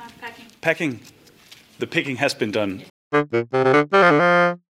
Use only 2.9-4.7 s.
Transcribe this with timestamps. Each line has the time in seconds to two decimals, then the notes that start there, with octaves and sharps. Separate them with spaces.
3.13 D3
3.33 A#2
3.53 C3
3.64 C3
3.73 D3
3.93 G3
4.02 F3
4.10 D3
4.19 F3